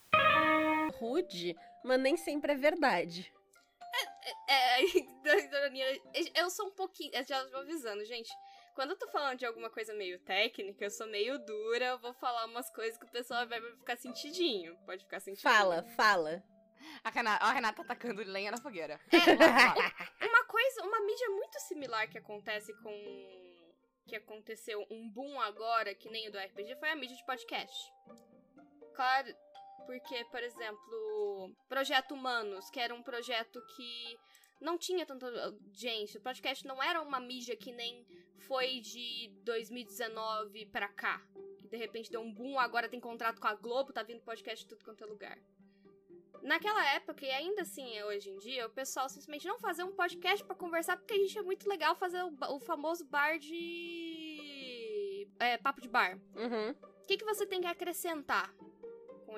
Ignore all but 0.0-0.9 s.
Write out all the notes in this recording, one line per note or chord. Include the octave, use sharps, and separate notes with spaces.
D#5
C#5
D#5
D5
D#4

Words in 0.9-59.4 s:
rude, mas nem sempre é verdade. É, eu sou um pouquinho. Já vou avisando, gente. Quando eu tô falando de alguma coisa meio técnica, eu sou meio dura, eu vou falar umas coisas que o pessoal vai ficar sentidinho. Pode ficar sentidinho. Fala, fala. A Renata, a Renata tá tacando lenha na fogueira. É, uma coisa, uma mídia muito similar que acontece com. que aconteceu um boom agora, que nem o do RPG, foi a mídia de podcast. Claro, porque, por exemplo, Projeto Humanos, que era um projeto que não tinha tanta gente. O podcast não era uma mídia que nem foi de 2019 pra cá. de repente deu um boom, agora tem contrato com a Globo, tá vindo podcast de tudo quanto é lugar. Naquela época, e ainda assim hoje em dia, o pessoal simplesmente não fazer um podcast para conversar, porque a gente é muito legal fazer o, o famoso bar de. É, papo de bar. Uhum. O que, que você tem que acrescentar com